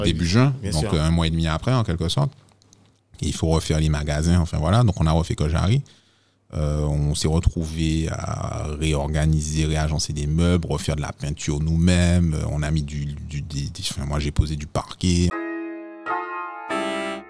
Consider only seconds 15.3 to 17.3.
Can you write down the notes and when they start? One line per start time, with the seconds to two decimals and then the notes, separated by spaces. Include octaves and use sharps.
15.31 G#3 E4 D#5
16.06 F4 A4 D#5 G#5 D#6 F6
16.70 C#2 G3 E4 E6 A6